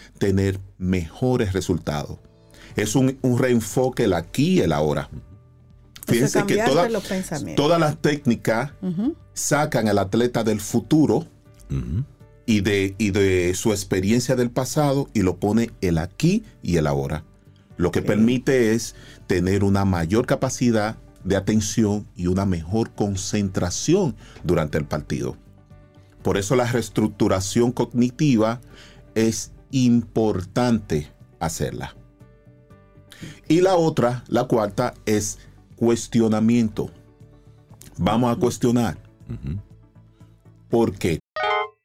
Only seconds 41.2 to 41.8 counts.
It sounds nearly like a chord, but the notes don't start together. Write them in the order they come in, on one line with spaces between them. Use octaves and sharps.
D#5 F#5 G#4 A4 C6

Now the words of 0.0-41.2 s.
tener mejores resultados. Es un, un reenfoque el aquí y el ahora. Fíjense que toda- todas las técnicas sacan al atleta del futuro y de, y de su experiencia del pasado y lo pone el aquí y el ahora. Lo que permite es tener una mayor capacidad de atención y una mejor concentración durante el partido. Por eso la reestructuración cognitiva es importante hacerla. Y la otra, la cuarta, es cuestionamiento. Vamos a cuestionar. ¿Por qué?